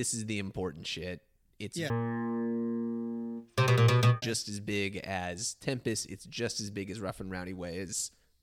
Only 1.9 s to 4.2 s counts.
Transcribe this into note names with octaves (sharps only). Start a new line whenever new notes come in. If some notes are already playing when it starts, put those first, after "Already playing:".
Already playing: A#2
C3
B2
A#2
B2
B2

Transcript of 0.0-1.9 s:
This is the important shit. It's Yeah.